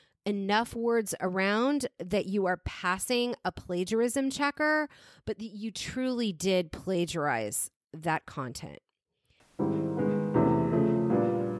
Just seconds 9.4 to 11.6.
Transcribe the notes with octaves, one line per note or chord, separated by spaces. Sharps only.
G#2 D#3 G3 C4 E4
D#3 G#3 B3
E2 C3 E3 A3 C#4
C#3 F3 A3
A#2 G3 B3 D4 F4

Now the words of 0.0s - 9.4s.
enough words around that you are passing a plagiarism checker, but that you truly did plagiarize that content.